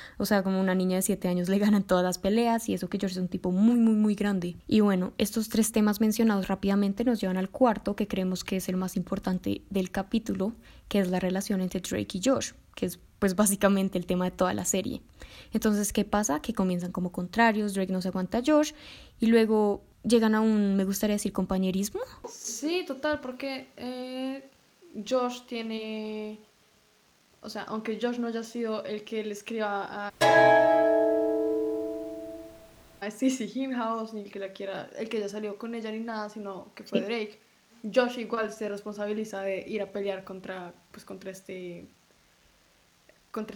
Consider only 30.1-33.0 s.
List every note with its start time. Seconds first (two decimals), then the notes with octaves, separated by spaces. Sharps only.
30.21 D#4 E4 A4 G#5